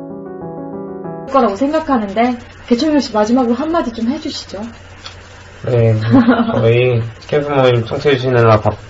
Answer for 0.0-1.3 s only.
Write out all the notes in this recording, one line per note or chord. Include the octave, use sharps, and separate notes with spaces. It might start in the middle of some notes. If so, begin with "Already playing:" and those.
Already playing: E3 C#4 F#4
G3
F#4
E3
C#4
G3
F#4
E3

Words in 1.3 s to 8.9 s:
거라고 생각하는데 개천명 씨 마지막으로 한마디 좀 해주시죠. 네. 저희 캠프 모임 청취해주시느라 바,